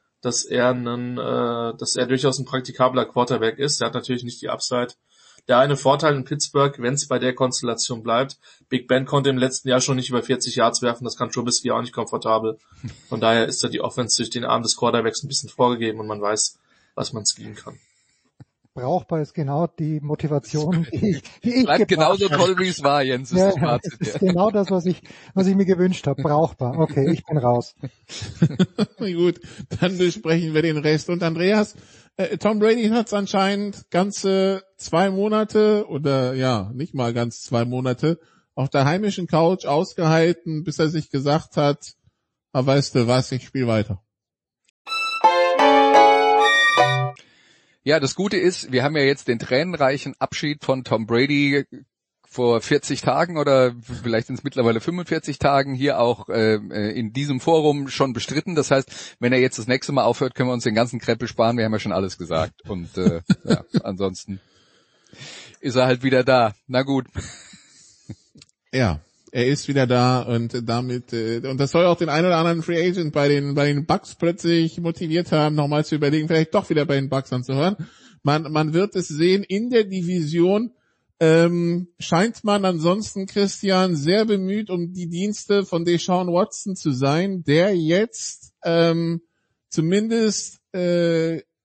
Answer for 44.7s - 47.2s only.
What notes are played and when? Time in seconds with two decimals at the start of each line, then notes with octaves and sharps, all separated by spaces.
44.88 E6
45.24 F4 A4 C5
45.59 C#4 G4 A4 B4 D5 G#5 A5
45.94 C#4 E4 G#4 F#5
46.40 D6 A#6
46.77 C3 B4 D5 F#5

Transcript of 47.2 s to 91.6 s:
Ja, das Gute ist, wir haben ja jetzt den tränenreichen Abschied von Tom Brady vor 40 Tagen oder vielleicht sind es mittlerweile 45 Tagen hier auch äh, in diesem Forum schon bestritten. Das heißt, wenn er jetzt das nächste Mal aufhört, können wir uns den ganzen Kreppel sparen. Wir haben ja schon alles gesagt. Und äh, ja, ansonsten ist er halt wieder da. Na gut. Ja, er ist wieder da und damit äh, und das soll auch den einen oder anderen Free Agent bei den bei den Bucks plötzlich motiviert haben, nochmal zu überlegen, vielleicht doch wieder bei den Bucks anzuhören. Man man wird es sehen in der Division ähm, scheint man ansonsten Christian sehr bemüht um die Dienste von Deshaun Watson zu sein, der jetzt ähm, zumindest äh,